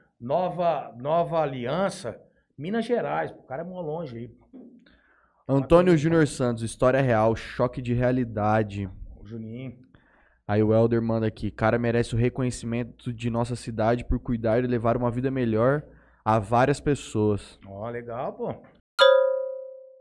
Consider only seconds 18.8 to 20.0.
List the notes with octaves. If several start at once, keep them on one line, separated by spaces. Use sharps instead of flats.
C5 C#5 B5 D#6 F6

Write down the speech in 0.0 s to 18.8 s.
Nova, Nova Aliança, Minas Gerais. pô. O cara é mó longe aí, pô. Antônio Júnior Santos, história real, choque de realidade. O Juninho. Aí o Elder manda aqui, cara merece o reconhecimento de nossa cidade por cuidar e levar uma vida melhor a várias pessoas. Ó, legal, pô.